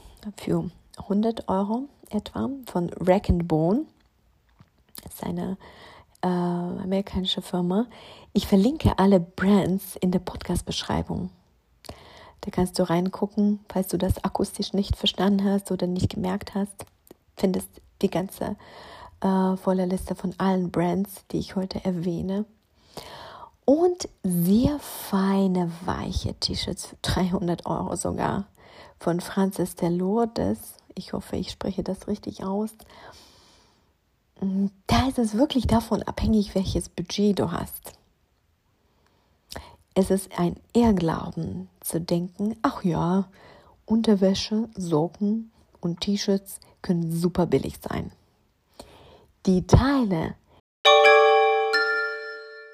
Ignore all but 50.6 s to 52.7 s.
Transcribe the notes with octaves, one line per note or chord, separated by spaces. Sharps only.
A4 D5 G5 C#6 D6
A4 G5 G#6
F6 A6